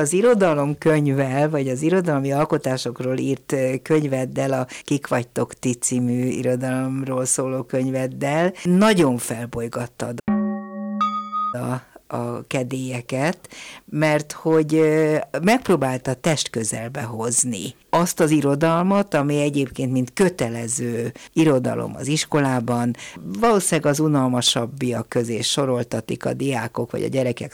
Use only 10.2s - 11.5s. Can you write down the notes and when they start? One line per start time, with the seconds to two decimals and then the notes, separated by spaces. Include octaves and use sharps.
10.28 G#3
11.01 D#6